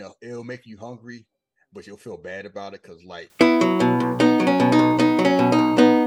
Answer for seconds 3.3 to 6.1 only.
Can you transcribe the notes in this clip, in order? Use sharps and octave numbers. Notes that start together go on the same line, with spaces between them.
B3 E4
F#3
B2
B1
B3 D#4
F#3
C#4
B2
D#4
B1
B3 D#4
F#3
C#4
B2
D#4
B1
B3 D#4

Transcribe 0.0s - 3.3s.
know it'll make you hungry, but you'll feel bad about it because like